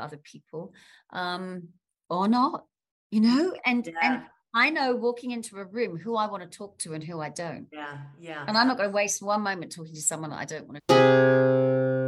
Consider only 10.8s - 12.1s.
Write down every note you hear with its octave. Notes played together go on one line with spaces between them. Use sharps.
C3 G#4 G#5 B5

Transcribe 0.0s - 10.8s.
other people um or not you know and yeah. and I know walking into a room who I want to talk to and who I don't. Yeah, yeah. And I'm not going to waste one moment talking to someone that I don't want